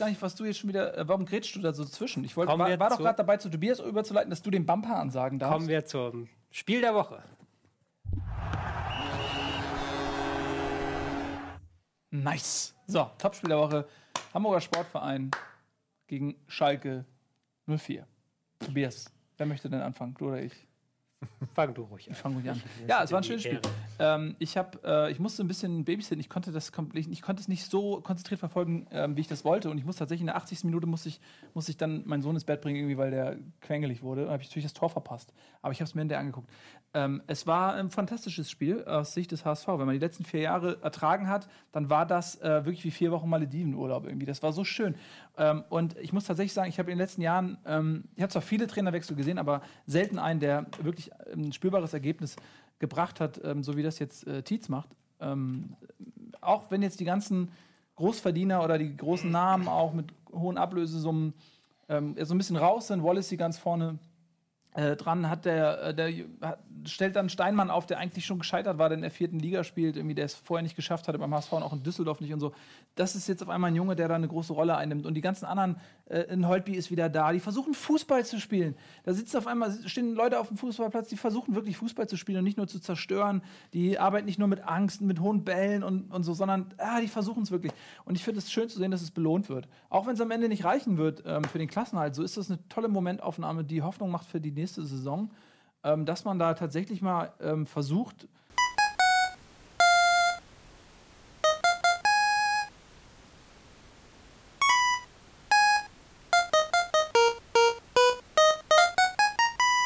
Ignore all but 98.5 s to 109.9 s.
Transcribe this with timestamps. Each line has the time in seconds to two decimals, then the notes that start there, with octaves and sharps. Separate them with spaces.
98.58 B5
98.78 G#5
98.99 F#5
99.80 F5
101.44 D#5
101.64 F5
101.85 F5
102.05 G#5
104.62 C#6
104.69 B5
105.51 G#5
106.33 F5
106.53 D#5
106.74 F5
106.94 D#5
107.15 A#4
107.55 A#4
107.96 B4
108.37 D#5
108.71 D#5
108.78 F5
108.98 F#5
109.19 G#5
109.39 A#5
109.60 B5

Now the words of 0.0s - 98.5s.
gar nicht, was du jetzt schon wieder. Äh, warum grätschst du da so zwischen? Ich wollte, Kommen war, war doch gerade dabei, zu Tobias überzuleiten, dass du den Bumper ansagen darfst. Kommen wir zum Spiel der Woche. Nice. So, Topspiel der Woche. Hamburger Sportverein gegen Schalke 04. Tobias, wer möchte denn anfangen? Du oder ich? Fang du ruhig an. Ich fange ruhig an. Ja, es war ein schönes Spiel. Ähm, ich, hab, äh, ich musste ein bisschen babysitten. Ich konnte, das komplett, ich konnte es nicht so konzentriert verfolgen, ähm, wie ich das wollte. Und ich muss tatsächlich in der 80. Minute musste ich, musste ich dann meinen Sohn ins Bett bringen, irgendwie, weil der quengelig wurde. Und habe ich natürlich das Tor verpasst. Aber ich habe es mir hinterher angeguckt. Ähm, es war ein fantastisches Spiel aus Sicht des HSV. Wenn man die letzten vier Jahre ertragen hat, dann war das äh, wirklich wie vier Wochen Maledivenurlaub irgendwie. Das war so schön. Ähm, und ich muss tatsächlich sagen, ich habe in den letzten Jahren, ähm, ich habe zwar viele Trainerwechsel gesehen, aber selten einen, der wirklich ein spürbares Ergebnis gebracht hat, ähm, so wie das jetzt äh, Tietz macht. Ähm, auch wenn jetzt die ganzen Großverdiener oder die großen Namen auch mit hohen Ablösesummen ähm, so ein bisschen raus sind, Wallace ganz vorne äh, dran hat der, äh, der hat, stellt dann Steinmann auf, der eigentlich schon gescheitert war, der in der vierten Liga spielt, irgendwie der es vorher nicht geschafft hatte beim HSV und auch in Düsseldorf nicht und so. Das ist jetzt auf einmal ein Junge, der da eine große Rolle einnimmt und die ganzen anderen, äh, in Holtby ist wieder da, die versuchen Fußball zu spielen. Da sitzen auf einmal stehen Leute auf dem Fußballplatz, die versuchen wirklich Fußball zu spielen und nicht nur zu zerstören. Die arbeiten nicht nur mit Angst, mit hohen Bällen und, und so, sondern ah, die versuchen es wirklich. Und ich finde es schön zu sehen, dass es belohnt wird. Auch wenn es am Ende nicht reichen wird ähm, für den Klassenhalt, so ist das eine tolle Momentaufnahme, die Hoffnung macht für die nächste Saison, ähm, dass man da tatsächlich mal ähm, versucht,